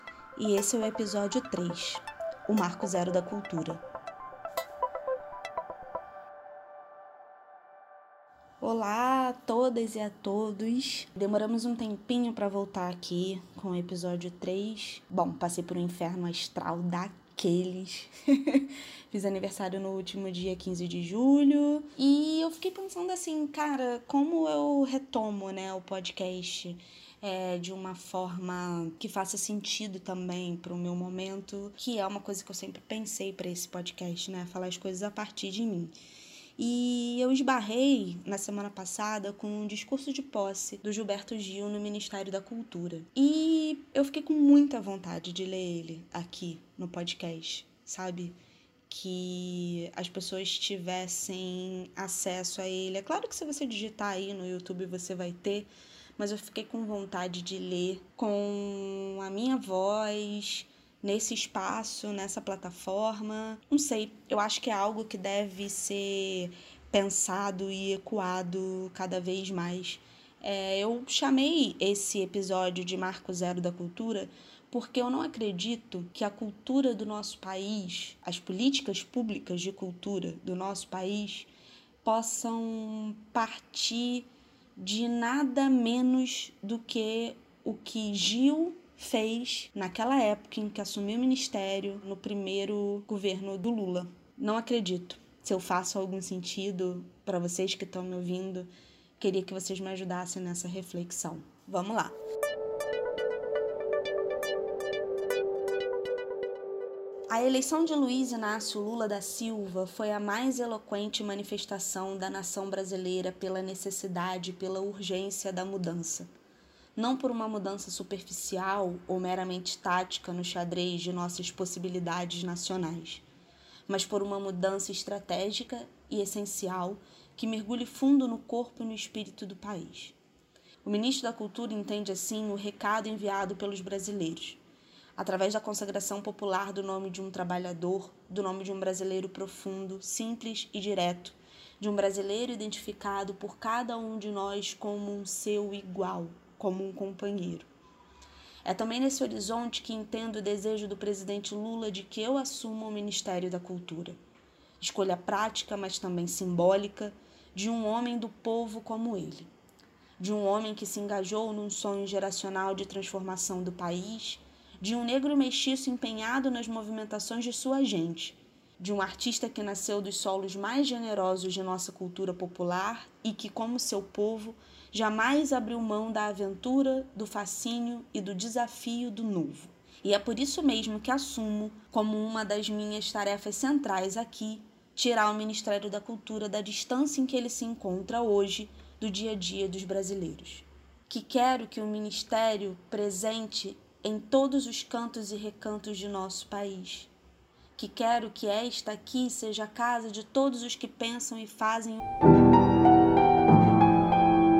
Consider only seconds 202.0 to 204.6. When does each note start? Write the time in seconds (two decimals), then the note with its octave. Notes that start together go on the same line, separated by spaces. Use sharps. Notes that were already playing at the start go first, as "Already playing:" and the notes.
Already playing: G5
202.21 E2 B2 G3 A5
202.53 A#5
202.85 F#5
203.17 G5
203.38 F#5
203.48 A1 A2 F3 G5
203.81 G#5
204.12 G5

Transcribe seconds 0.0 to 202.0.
e esse é o episódio 3, o Marco Zero da Cultura. Olá a todas e a todos. Demoramos um tempinho para voltar aqui com o episódio 3. Bom, passei por um inferno astral daqueles. Fiz aniversário no último dia 15 de julho. E eu fiquei pensando assim, cara, como eu retomo, né, o podcast é, de uma forma que faça sentido também para o meu momento, que é uma coisa que eu sempre pensei para esse podcast, né? Falar as coisas a partir de mim. E eu esbarrei na semana passada com um discurso de posse do Gilberto Gil no Ministério da Cultura. E eu fiquei com muita vontade de ler ele aqui no podcast, sabe? Que as pessoas tivessem acesso a ele. É claro que se você digitar aí no YouTube você vai ter, mas eu fiquei com vontade de ler com a minha voz nesse espaço, nessa plataforma. Não sei, eu acho que é algo que deve ser pensado e ecoado cada vez mais. É, eu chamei esse episódio de Marco Zero da Cultura porque eu não acredito que a cultura do nosso país, as políticas públicas de cultura do nosso país, possam partir de nada menos do que o que Gil fez naquela época em que assumiu o ministério no primeiro governo do Lula. Não acredito. Se eu faço algum sentido para vocês que estão me ouvindo, queria que vocês me ajudassem nessa reflexão. Vamos lá. A eleição de Luiz Inácio Lula da Silva foi a mais eloquente manifestação da nação brasileira pela necessidade e pela urgência da mudança não por uma mudança superficial ou meramente tática no xadrez de nossas possibilidades nacionais, mas por uma mudança estratégica e essencial que mergulhe fundo no corpo e no espírito do país. O ministro da Cultura entende assim o recado enviado pelos brasileiros, através da consagração popular do nome de um trabalhador, do nome de um brasileiro profundo, simples e direto, de um brasileiro identificado por cada um de nós como um seu igual, como um companheiro. É também nesse horizonte que entendo o desejo do presidente Lula de que eu assuma o Ministério da Cultura. Escolha prática, mas também simbólica, de um homem do povo como ele. De um homem que se engajou num sonho geracional de transformação do país, de um negro mestiço empenhado nas movimentações de sua gente, de um artista que nasceu dos solos mais generosos de nossa cultura popular e que, como seu povo, jamais abriu mão da aventura, do fascínio e do desafio do novo. E é por isso mesmo que assumo como uma das minhas tarefas centrais aqui tirar o Ministério da Cultura da distância em que ele se encontra hoje do dia a dia dos brasileiros. Que quero que o Ministério presente em todos os cantos e recantos de nosso país. Que quero que esta aqui seja a casa de todos os que pensam e fazem